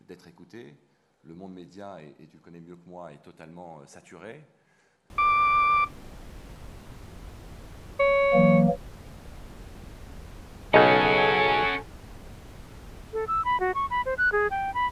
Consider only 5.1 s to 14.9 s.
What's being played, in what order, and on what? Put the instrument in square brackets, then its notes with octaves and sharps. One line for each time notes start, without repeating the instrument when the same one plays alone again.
[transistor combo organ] D6
[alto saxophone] C#5
[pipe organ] E3 F#3 A#3
[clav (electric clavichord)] B1 C#3 [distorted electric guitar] C#4 F#4 [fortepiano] G#4 D#5 [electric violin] A4 G#5
[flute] A4
E6
B5
F#4
C#6
B5
C5
F#6
G#4
G5
B5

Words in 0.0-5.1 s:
d'être écoutées. Le monde média, et, tu le connais mieux que moi, est totalement euh, saturé.